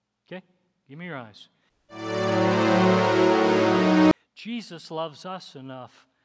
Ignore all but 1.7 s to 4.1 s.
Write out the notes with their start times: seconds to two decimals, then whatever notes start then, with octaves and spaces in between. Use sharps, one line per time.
1.88 A2 F#3 D5
2.34 C5
2.79 A#4
3.25 D#4
3.69 F#2 F#3 D#4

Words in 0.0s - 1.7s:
Okay? Give me your eyes.